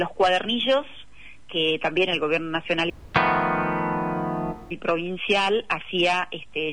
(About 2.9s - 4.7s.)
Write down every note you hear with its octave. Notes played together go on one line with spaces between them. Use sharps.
D#3 F3 A3 B3